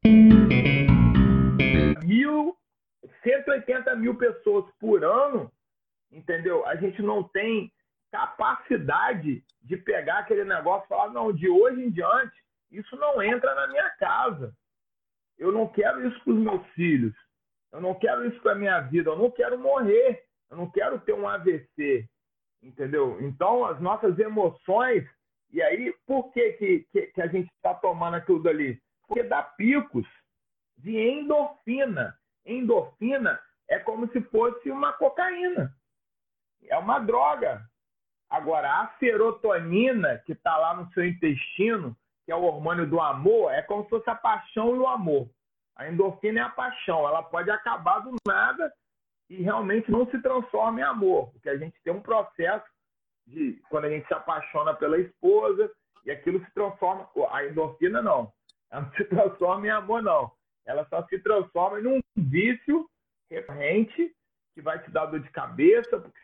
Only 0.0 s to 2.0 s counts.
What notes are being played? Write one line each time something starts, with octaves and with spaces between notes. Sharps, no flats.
A3
C2
B2
C#3
A#1
C2
C3
D2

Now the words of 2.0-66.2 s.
mil, 180 mil pessoas por ano, entendeu? A gente não tem capacidade de pegar aquele negócio e falar, não, de hoje em diante, isso não entra na minha casa. Eu não quero isso para os meus filhos. Eu não quero isso para minha vida. Eu não quero morrer. Eu não quero ter um AVC. Entendeu? Então, as nossas emoções. E aí, por que, que, que a gente está tomando aquilo dali? Porque dá picos de endorfina. Endorfina é como se fosse uma cocaína. É uma droga. Agora, a serotonina, que está lá no seu intestino, que é o hormônio do amor, é como se fosse a paixão e o amor. A endorfina é a paixão. Ela pode acabar do nada e realmente não se transforma em amor, porque a gente tem um processo de quando a gente se apaixona pela esposa e aquilo se transforma. A endorfina não. Ela não se transforma em amor, não. Ela só se transforma em um vício recorrente que vai te dar dor de cabeça, porque